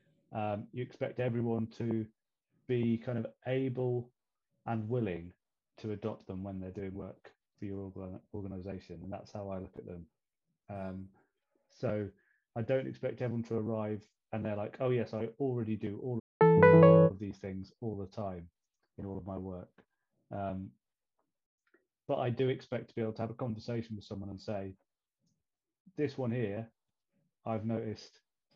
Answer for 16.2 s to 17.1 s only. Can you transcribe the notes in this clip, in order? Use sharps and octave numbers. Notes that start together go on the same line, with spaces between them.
E3 A4
G2
B4
E3
C#5